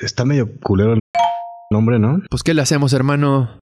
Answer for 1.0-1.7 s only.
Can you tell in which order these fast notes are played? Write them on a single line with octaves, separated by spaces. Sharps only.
F5 A#5 A5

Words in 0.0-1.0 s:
está medio culero el